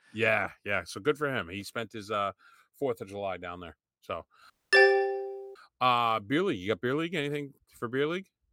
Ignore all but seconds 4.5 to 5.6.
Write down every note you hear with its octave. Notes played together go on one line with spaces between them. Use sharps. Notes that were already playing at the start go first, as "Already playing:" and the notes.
G4 C5 G5 A6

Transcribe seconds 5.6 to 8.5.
uh beer league. You got beer league? Anything for beer league?